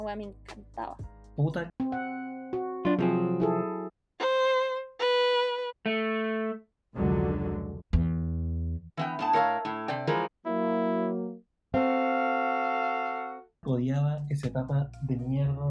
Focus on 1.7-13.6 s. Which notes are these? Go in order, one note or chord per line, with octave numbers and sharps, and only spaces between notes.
C4
F#5
F#4
F#3 D4 F4
C3 F3 F#3 C4 G#4
E4 G#4 A4
C5
B4
A3
F1 C#2 D3 F#3 G#3
E2
E3 B3 G5
A2 B3 A5
A2 A#4 C#5 F5
A2
C3 D5 G5
E3 F3 G#3 A#4
F#3 A#3 E4
C4 F#4 A4 F5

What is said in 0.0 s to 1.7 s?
weá me encantaba. puta